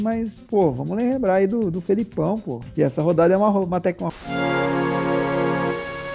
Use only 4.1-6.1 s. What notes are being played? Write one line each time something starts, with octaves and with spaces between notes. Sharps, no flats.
C#3 F3 A#3 C#4 F5
C#5